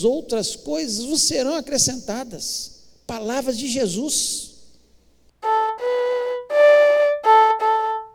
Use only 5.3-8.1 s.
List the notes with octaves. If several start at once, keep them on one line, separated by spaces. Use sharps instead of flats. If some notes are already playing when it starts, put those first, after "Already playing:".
A4
B4
D5
A4
A4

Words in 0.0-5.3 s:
outras coisas vos serão acrescentadas. Palavras de Jesus.